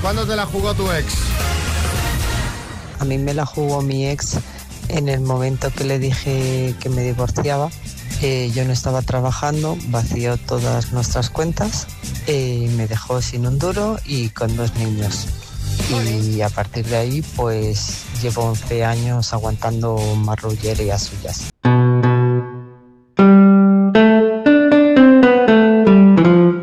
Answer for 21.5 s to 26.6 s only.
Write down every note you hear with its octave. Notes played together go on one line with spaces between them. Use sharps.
B2
B2
G3
A3
D4
D4
C4
B3
A3
G3
E3
F3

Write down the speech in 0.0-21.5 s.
¿Cuándo te la jugó tu ex? A mí me la jugó mi ex en el momento que le dije que me divorciaba. Eh, yo no estaba trabajando, vació todas nuestras cuentas, eh, me dejó sin un duro y con dos niños. Y a partir de ahí, pues llevo 11 años aguantando marrullerías suyas.